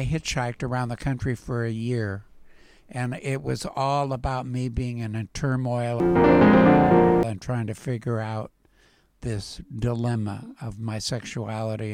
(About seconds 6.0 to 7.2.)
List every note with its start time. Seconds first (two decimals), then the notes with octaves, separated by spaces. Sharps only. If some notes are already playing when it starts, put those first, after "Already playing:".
Already playing: F2 D3 F3
6.15 F2 A#3
6.24 D4
6.29 C4
6.41 F2 G#3
6.53 C4
6.65 D3 D4
6.91 F3 A#3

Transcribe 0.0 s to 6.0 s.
hitchhiked around the country for a year. And it was all about me being in a turmoil